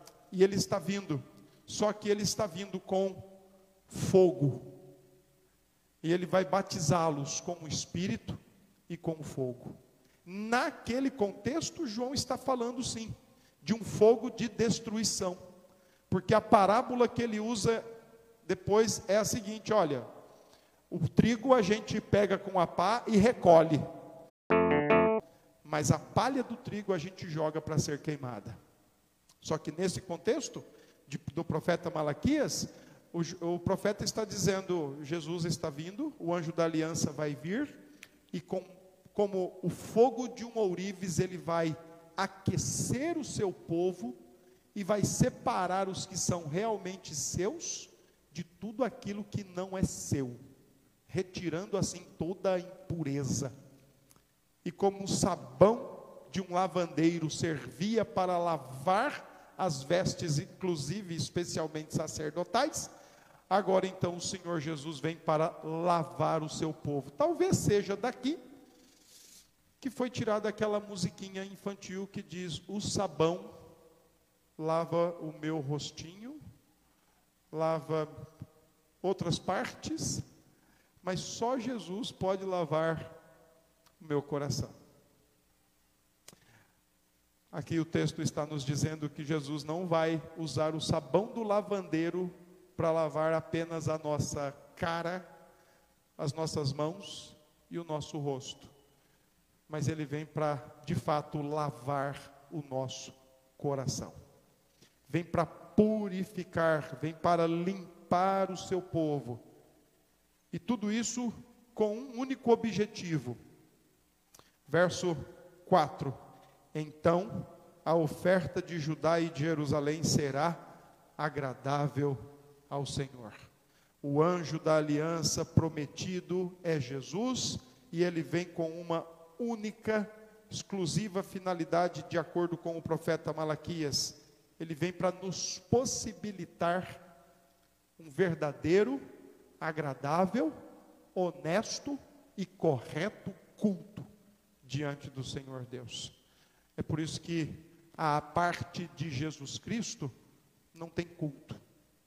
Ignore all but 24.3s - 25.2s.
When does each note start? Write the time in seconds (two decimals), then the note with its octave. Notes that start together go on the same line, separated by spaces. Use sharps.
24.50 F2 A3
24.71 D3
24.90 F2 A3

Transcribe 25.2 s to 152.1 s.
mas a palha do trigo a gente joga para ser queimada. Só que nesse contexto de, do profeta Malaquias, o, o, profeta está dizendo: Jesus está vindo, o anjo da aliança vai vir, e com, como o fogo de um ourives, ele vai aquecer o seu povo e vai separar os que são realmente seus de tudo aquilo que não é seu, retirando assim toda a impureza. E como um sabão de um lavandeiro servia para lavar as vestes, inclusive especialmente sacerdotais, agora então o Senhor Jesus vem para lavar o seu povo. Talvez seja daqui que foi tirada aquela musiquinha infantil que diz: O sabão lava o meu rostinho, lava outras partes, mas só Jesus pode lavar o meu coração. Aqui o texto está nos dizendo que Jesus não vai usar o sabão do lavandeiro para lavar apenas a nossa cara, as nossas mãos e o nosso rosto, mas ele vem para, de fato, lavar o nosso coração, vem para purificar, vem para limpar o seu povo, e tudo isso com um único objetivo. Verso 4: Então a oferta de Judá e de Jerusalém será agradável ao Senhor. O anjo da aliança prometido é Jesus, e ele vem com uma única, exclusiva finalidade, de acordo com o profeta Malaquias. Ele vem para nos possibilitar um verdadeiro, agradável, honesto e correto culto diante do Senhor Deus. É por isso que a parte de Jesus Cristo não tem culto.